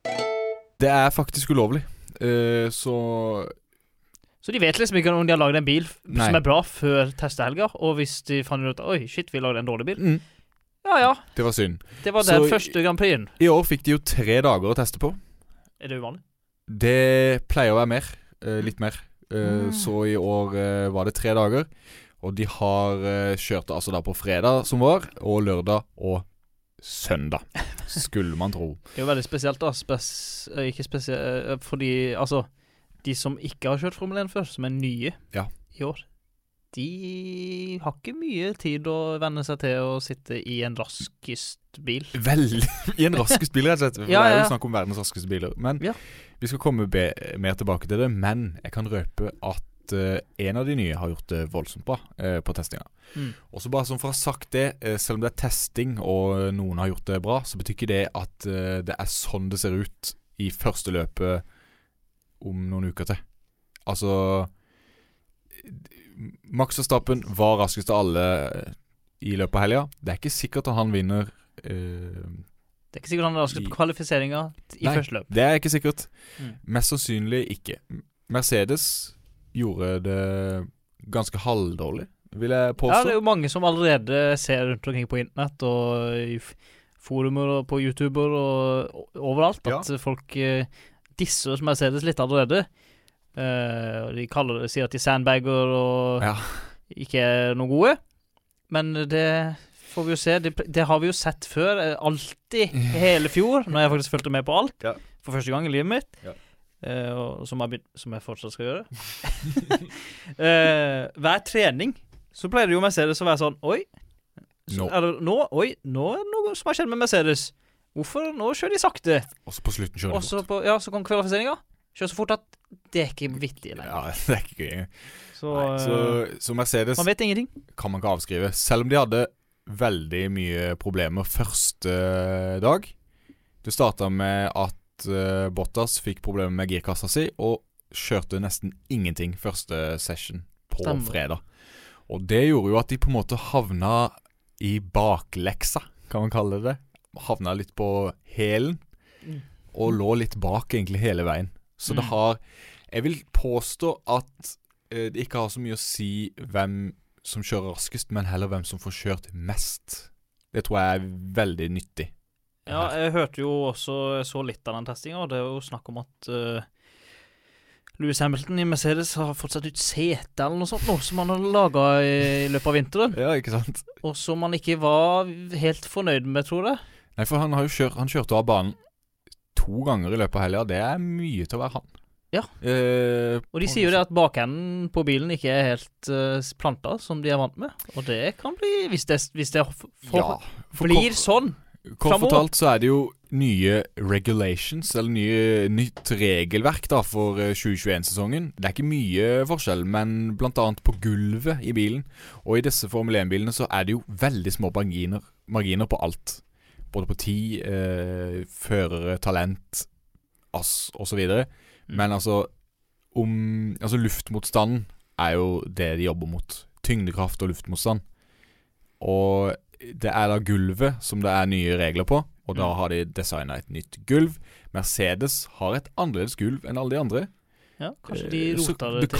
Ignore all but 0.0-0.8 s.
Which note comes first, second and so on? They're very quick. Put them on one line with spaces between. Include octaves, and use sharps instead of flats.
E5 F#5 G5 A5 A4